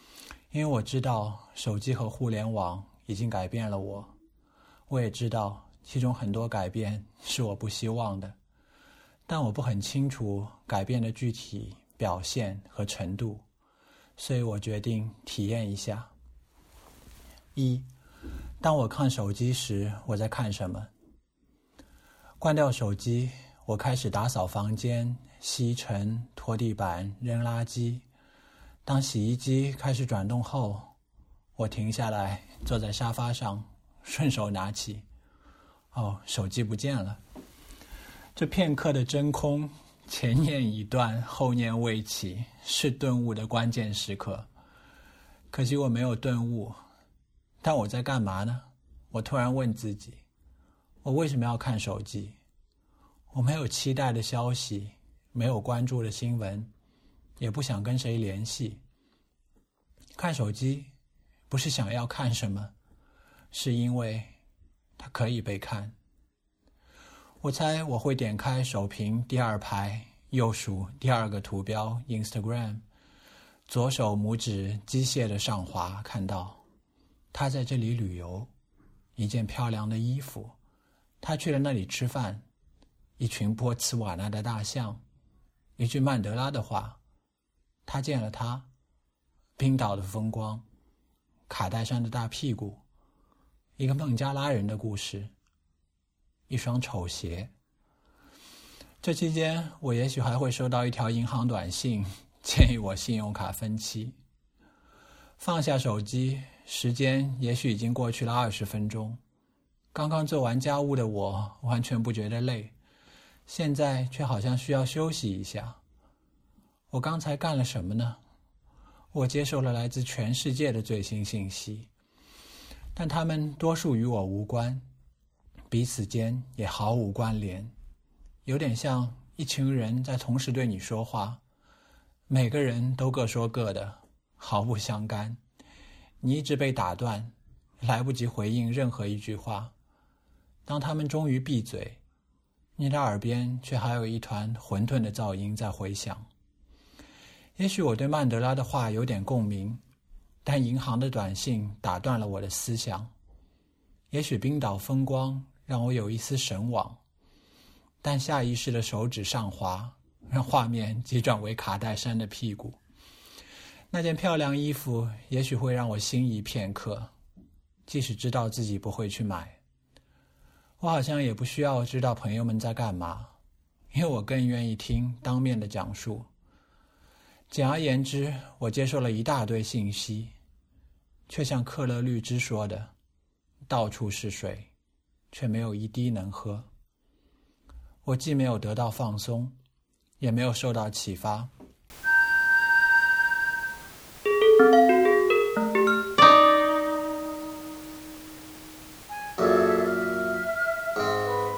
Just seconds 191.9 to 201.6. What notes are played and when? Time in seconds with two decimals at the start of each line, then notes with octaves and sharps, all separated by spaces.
192.05 A#5 G6
194.26 G#4
194.42 A4
194.59 C4
194.73 F5
194.89 F#4
195.05 G#4
195.30 A#4
195.57 A3
195.75 G4
195.87 F6
196.18 D#4 D5
199.10 G#5
199.38 F#2 A#2 G#4 A4 E5
199.87 E5 F6
200.96 G#2 C4
201.25 B4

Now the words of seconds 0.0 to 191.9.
因为我知道手机和互联网已经改变了我，我也知道其中很多改变是我不希望的，但我不很清楚改变的具体表现和程度。所以我决定体验一下。一，当我看手机时，我在看什么？关掉手机，我开始打扫房间、吸尘、拖地板、扔垃圾。当洗衣机开始转动后，我停下来，坐在沙发上，顺手拿起。哦，手机不见了。这片刻的真空。前念已断，后念未起，是顿悟的关键时刻。可惜我没有顿悟，但我在干嘛呢？我突然问自己：我为什么要看手机？我没有期待的消息，没有关注的新闻，也不想跟谁联系。看手机不是想要看什么，是因为它可以被看。我猜我会点开首屏第二排右数第二个图标 Instagram，左手拇指机械的上滑，看到他在这里旅游，一件漂亮的衣服，他去了那里吃饭，一群波茨瓦纳的大象，一句曼德拉的话，他见了他，冰岛的风光，卡戴珊的大屁股，一个孟加拉人的故事。一双丑鞋。这期间，我也许还会收到一条银行短信，建议我信用卡分期。放下手机，时间也许已经过去了二十分钟。刚刚做完家务的我，完全不觉得累，现在却好像需要休息一下。我刚才干了什么呢？我接受了来自全世界的最新信息，但他们多数与我无关。彼此间也毫无关联，有点像一群人在同时对你说话，每个人都各说各的，毫不相干。你一直被打断，来不及回应任何一句话。当他们终于闭嘴，你的耳边却还有一团混沌的噪音在回响。也许我对曼德拉的话有点共鸣，但银行的短信打断了我的思想。也许冰岛风光。让我有一丝神往，但下意识的手指上滑，让画面急转为卡戴珊的屁股。那件漂亮衣服也许会让我心仪片刻，即使知道自己不会去买。我好像也不需要知道朋友们在干嘛，因为我更愿意听当面的讲述。简而言之，我接受了一大堆信息，却像克勒律兹说的：“到处是水。”却没有一滴能喝。我既没有得到放松，也没有受到启发，